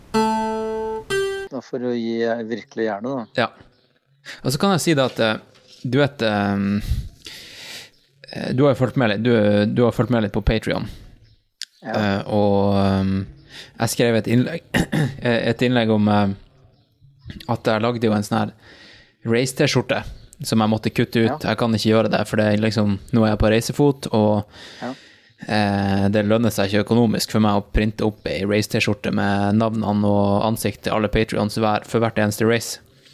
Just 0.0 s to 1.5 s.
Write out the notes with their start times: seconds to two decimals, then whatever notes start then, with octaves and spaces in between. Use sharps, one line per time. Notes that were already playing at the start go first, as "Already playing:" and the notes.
0.14 A3
1.10 G4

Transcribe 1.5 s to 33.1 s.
Da får du gi eh, virkelig jernet, da. Ja. Og så kan jeg si det at uh, du vet eh, Du har jo fulgt med litt, du, du har fulgt med litt på Patrion. Ja. Eh, og um, jeg skrev et innlegg, et innlegg om uh, at jeg lagde jo en sånn her race-T-skjorte som jeg måtte kutte ut. Ja. Jeg kan ikke gjøre det, for det er liksom, nå er jeg på reisefot, og Ja. eh, det lønner seg ikke økonomisk for meg å printe opp ei race-T-skjorte med navnene og ansikt til alle Patrions hver, for hvert eneste race.